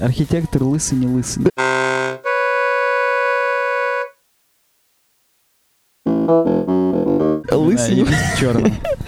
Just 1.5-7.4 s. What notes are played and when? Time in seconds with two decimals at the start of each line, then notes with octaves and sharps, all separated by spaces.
1.58 C3
2.25 B4 C#5
6.05 A1
6.28 E3
6.45 F1
6.67 F#2
6.93 F1
7.05 G1
7.19 D#2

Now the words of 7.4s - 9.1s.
Лысый, не черном.